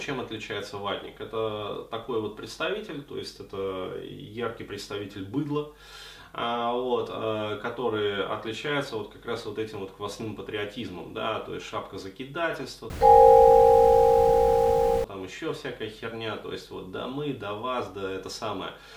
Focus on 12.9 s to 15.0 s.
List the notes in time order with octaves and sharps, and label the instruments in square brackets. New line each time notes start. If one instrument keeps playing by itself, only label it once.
[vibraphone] A#4 C5 G5 G#5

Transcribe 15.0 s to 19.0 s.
там еще всякая херня, то есть вот да мы, да вас, да это самое,